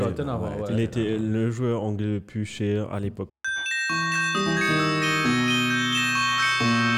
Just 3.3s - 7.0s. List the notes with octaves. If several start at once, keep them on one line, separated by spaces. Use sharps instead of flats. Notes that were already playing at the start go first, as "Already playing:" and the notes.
G6
E7
A#6
E3 C#6
G6 A#6 E7
G3 D#6
E3
E3 G#6 C#7
D#3
E6
A#6 D#7 G7
B2 G#6
D#7 G7
G6
A#6 E7 G7
C#6
E6 G6 C#7
A#2 C#6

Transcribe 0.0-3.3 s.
Charlton avant, ouais. Il était le joueur anglais le plus cher à l'époque